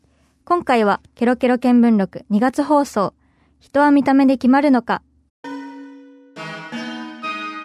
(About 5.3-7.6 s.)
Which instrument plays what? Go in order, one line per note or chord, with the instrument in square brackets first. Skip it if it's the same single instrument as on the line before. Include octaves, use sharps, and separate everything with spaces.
[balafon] C#4 [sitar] B4
[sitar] D#3 E3 G#3
[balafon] A#3 [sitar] B3 D#4
[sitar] G#3 D#4 [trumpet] D#6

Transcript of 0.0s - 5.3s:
今回はケロケロ見聞録2月放送、人は見た目で決まるのか、